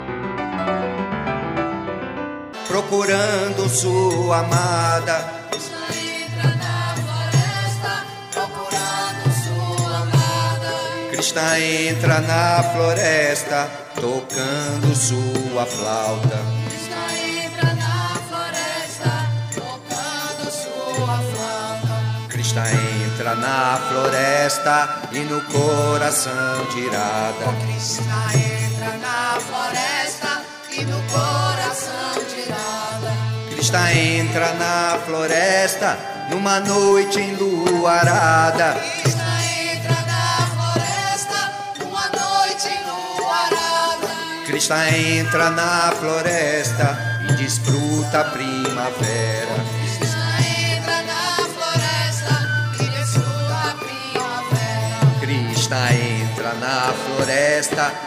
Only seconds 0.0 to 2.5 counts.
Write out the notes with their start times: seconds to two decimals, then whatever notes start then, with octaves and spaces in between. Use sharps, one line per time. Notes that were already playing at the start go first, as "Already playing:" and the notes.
Already playing: C2 G3 C4 G5
0.08 B2
0.23 G3
0.38 D4 D5 F#5
0.52 F#2
0.58 E5
0.67 F#3 D5 F#5
0.82 B3
0.98 G3
1.12 D2
1.27 C3 E5 G5
1.43 E3
1.57 E4 D5 F#5
1.71 G2
1.87 F#3 B4 D5
2.02 C4
2.17 D4 B4